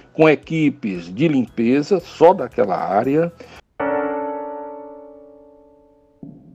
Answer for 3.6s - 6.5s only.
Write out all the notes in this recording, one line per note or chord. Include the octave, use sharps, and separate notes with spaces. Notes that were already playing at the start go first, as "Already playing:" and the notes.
C#4 D4 A4 A#4 F#5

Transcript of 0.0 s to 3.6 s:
com equipes de limpeza só daquela área,